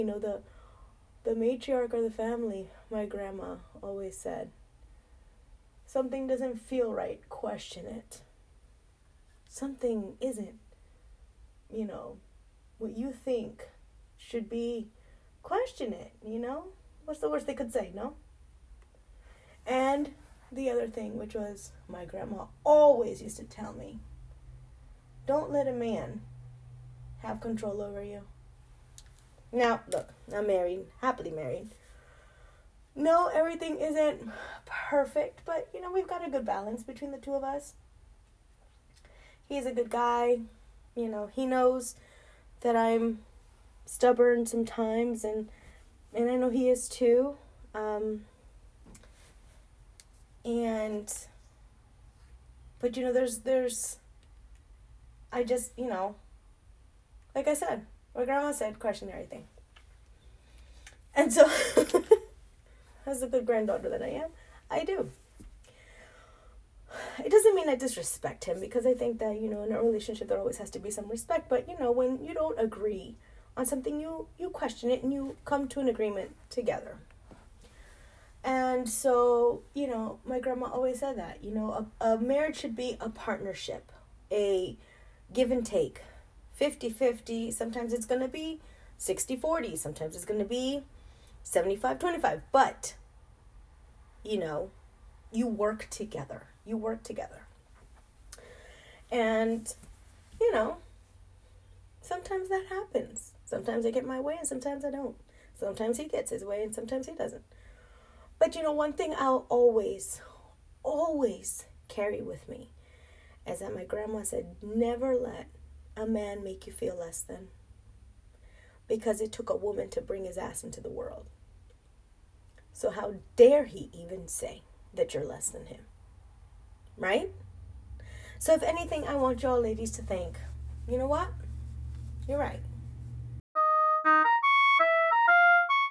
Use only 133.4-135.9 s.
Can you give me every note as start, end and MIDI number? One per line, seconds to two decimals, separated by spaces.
133.56 133.97 75
134.05 134.21 63
134.25 134.36 82
134.43 134.78 85
134.80 135.09 76
135.12 135.26 82
135.28 135.62 77
135.70 135.85 85